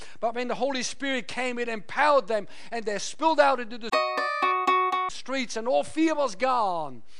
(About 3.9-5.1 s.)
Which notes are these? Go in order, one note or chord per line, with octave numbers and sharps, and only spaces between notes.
F#4 D#5
D5
F#4
F#4
F#4